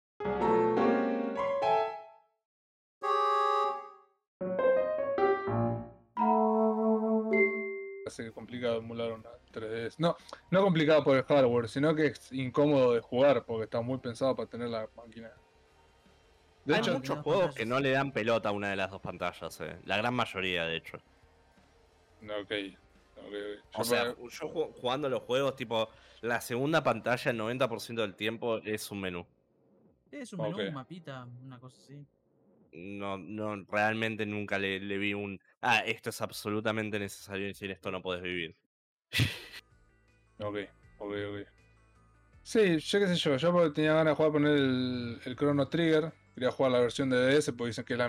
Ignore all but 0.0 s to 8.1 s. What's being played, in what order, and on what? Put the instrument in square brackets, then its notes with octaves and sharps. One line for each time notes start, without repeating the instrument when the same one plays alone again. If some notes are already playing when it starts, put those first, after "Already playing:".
[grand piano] C2 G#4
B2 F3 F#3 A3 A4 A#5
G#3 A#3 C4 C#4 F#4 G4
C#5 B5 C6
A4 E5 G5 G#5
[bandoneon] G4 G#4 C#5
[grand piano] F#3
C5
D#5
C#5
G4
A#1
[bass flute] A3 [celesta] F#5 A#5 B5
[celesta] G4 C7